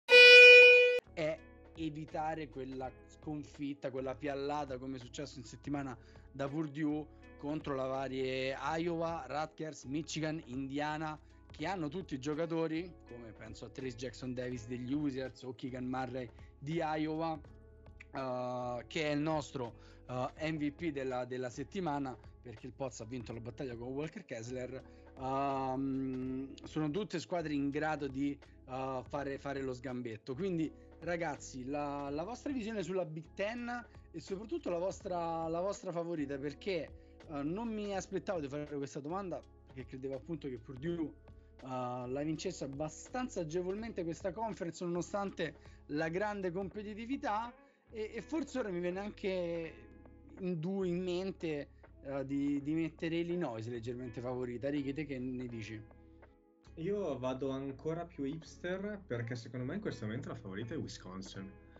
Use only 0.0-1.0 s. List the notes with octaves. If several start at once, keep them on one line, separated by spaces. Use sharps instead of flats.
B4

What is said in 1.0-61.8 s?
è evitare quella sconfitta, quella piallata come è successo in settimana da Purdue contro la varie Iowa, Rutgers, Michigan, Indiana che hanno tutti i giocatori, come penso a Trace Jackson Davis degli Users o Keegan Murray di Iowa, uh, che è il nostro uh, eh, MVP della, della, settimana, perché il Poz ha vinto la battaglia con Walker Kessler. Uh, sono tutte squadre in grado di uh, fare, fare, lo sgambetto. Quindi, ragazzi, la, la, vostra visione sulla Big Ten e soprattutto la vostra, la vostra favorita, perché non mi aspettavo di fare questa domanda, perché credevo appunto che Purdue Uh, la vincesse abbastanza agevolmente questa conference nonostante la grande competitività. E, e forse ora mi viene anche in, due in mente uh, di, di, mettere Illinois leggermente favorita. Righi te che ne dici? Io vado ancora più hipster perché secondo me in questo momento la favorita è Wisconsin.